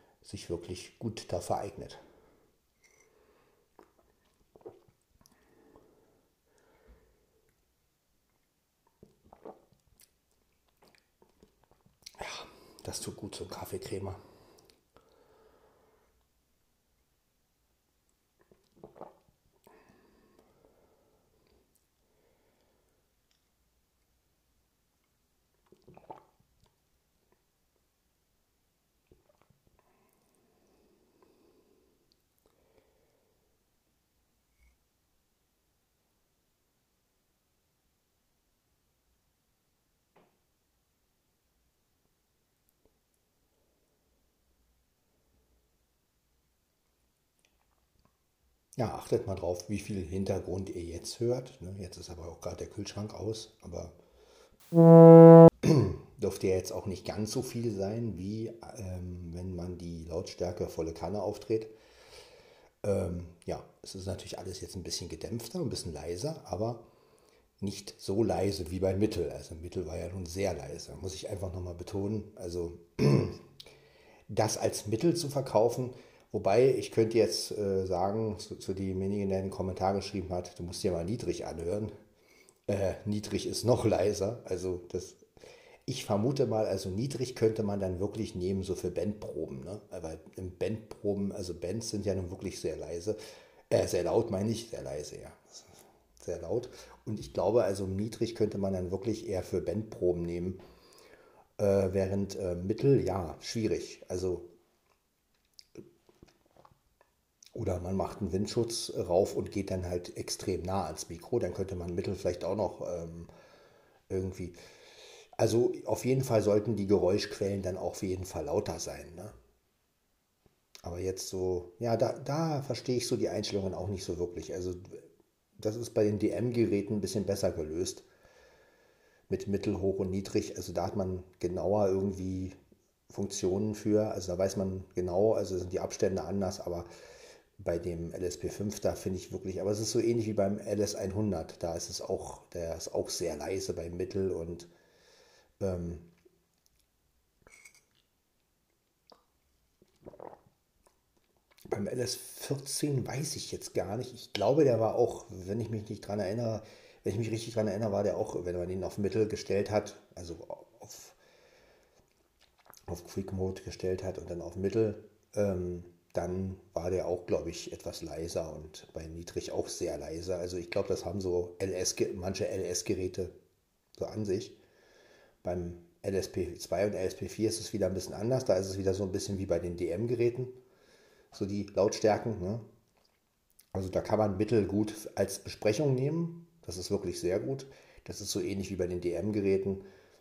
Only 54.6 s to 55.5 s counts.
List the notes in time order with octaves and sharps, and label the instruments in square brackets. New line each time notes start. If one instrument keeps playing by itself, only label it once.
[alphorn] E3